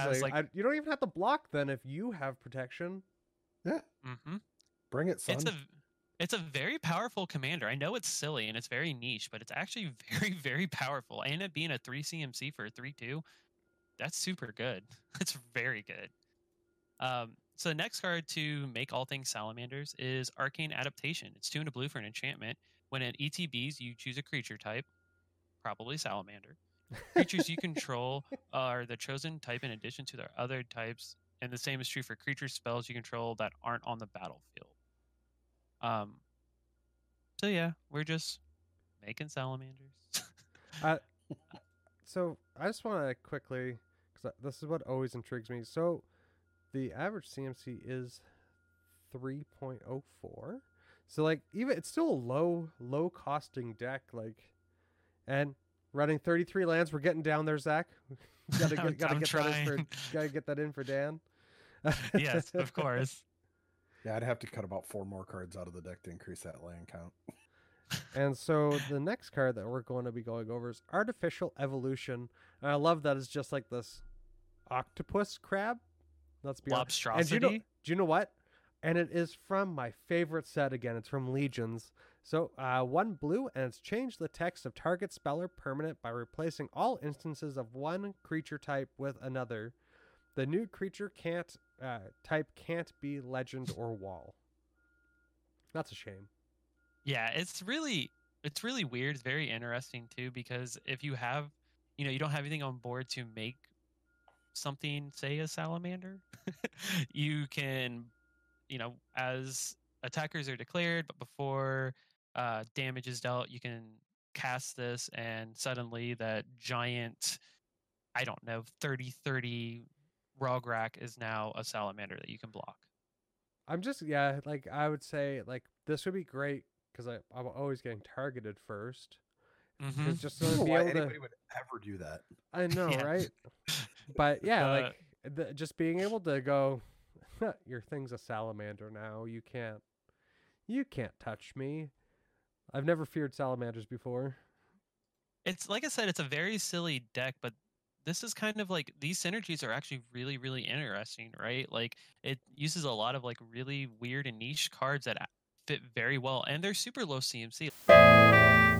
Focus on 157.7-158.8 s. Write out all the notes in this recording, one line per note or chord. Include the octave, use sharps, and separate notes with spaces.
E2 A2 G#4 C5 D5 E5
G4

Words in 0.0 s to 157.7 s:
has like, I, you don't even have to block then if you have protection. Yeah. Mm Mhm. Bring it, son. it's a it's a very powerful commander. I know it's silly and it's very niche, but it's actually very very powerful. And it being a three CMC for a three two, that's super good. It's very good. Um, so the next card to make all things salamanders is Arcane Adaptation. It's two and a blue for an enchantment. When it ETBs, you choose a creature type, probably salamander. Creatures you control are the chosen type in addition to their other types, and the same is true for creature spells you control that aren't on the battlefield. Um. So yeah, we're just making salamanders. So I just want to quickly, because this is what always intrigues me. So the average CMC is 3.04. So like even it's still a low low costing deck like, and running 33 lands. We're getting down there, Zach. gotta get gotta get that in trying. for gotta get that in for Dan. yes, of course. Yeah, I'd have to cut about four more cards out of the deck to increase that land count. And so the next card that we're going to be going over is Artificial Evolution. And I love that it's just like this octopus crab. Let's be honest. And do you know, Lobstrosity. do you know what? and it is from my favorite set again. It's from Legions. So uh, one blue, and it's changed the text of target spell or permanent by replacing all instances of one creature type with another. The new creature can't uh, type can't be legend or wall. That's a shame. Yeah, it's really it's really weird. It's very interesting too because if you have, you know, you don't have anything on board to make something, say a salamander, you can, you know, as attackers are declared, but before uh, damage is dealt, you can cast this, and suddenly that giant, I don't know, 30 30 Rograk is now a salamander that you can block. I'm just yeah, like I would say like this would be great because I I'm always getting targeted 1st Mhm. It's just to be Why able anybody to. would ever do that? I know, Yeah. right? But yeah, Uh, like the, just being able to go, your thing's a salamander now. You can't, you can't touch me. I've never feared salamanders before. it's like I said, it's a very silly deck, but this is kind of like these synergies are actually really, really interesting, right? Like it uses a lot of like really weird and niche cards that fit very well, and they're super low CMC.